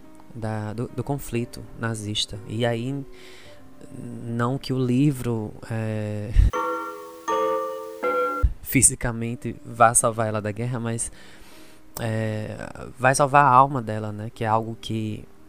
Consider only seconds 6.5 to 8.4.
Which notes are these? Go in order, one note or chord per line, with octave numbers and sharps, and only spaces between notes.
E4 G#4 B4 C#6
E4 A4 C5 D6
D4 F#4 B4